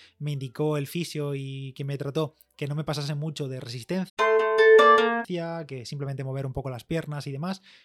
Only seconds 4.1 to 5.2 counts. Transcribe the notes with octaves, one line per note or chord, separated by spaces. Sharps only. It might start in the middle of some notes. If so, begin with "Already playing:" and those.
A3 C6
A3
A4
A#3 D5
A#3